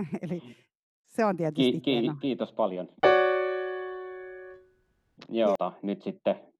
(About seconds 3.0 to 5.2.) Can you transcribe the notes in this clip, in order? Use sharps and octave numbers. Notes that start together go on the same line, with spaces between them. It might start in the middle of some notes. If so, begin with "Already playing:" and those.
F#4 C#5 D5 F#5